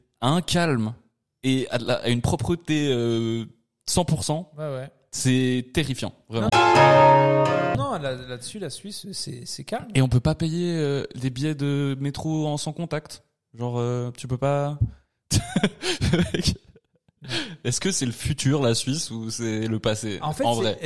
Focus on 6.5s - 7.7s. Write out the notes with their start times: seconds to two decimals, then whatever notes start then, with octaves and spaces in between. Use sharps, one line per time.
6.52 F4 A4 G#5
6.75 C#3 D#4
7.45 F3